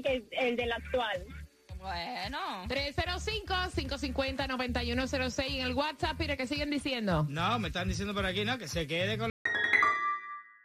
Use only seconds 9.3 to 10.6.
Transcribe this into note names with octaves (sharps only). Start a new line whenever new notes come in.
A#6
G#6
A#6
B6
D6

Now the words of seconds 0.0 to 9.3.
que, el del actual? Bueno. 305-550-9106 en el WhatsApp, mira que siguen diciendo. No, me están diciendo por aquí, ¿no? Que se quede con